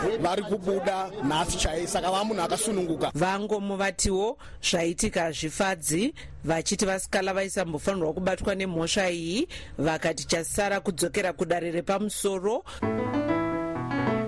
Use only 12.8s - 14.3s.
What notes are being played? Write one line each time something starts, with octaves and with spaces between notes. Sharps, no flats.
A2 A3
B3
A2
D4
E3 E4
E3
B2
C#4
B2
A3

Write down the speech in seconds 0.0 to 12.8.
vari kubuda nhasi chai saka va munhu akasununguka. Vangomo vatiwo zvaitika hazvifadzi vachiti vasikala vaisambofanirwa kubatwa nemhosva iyi vakati chasara kudzokera kudare repamusoro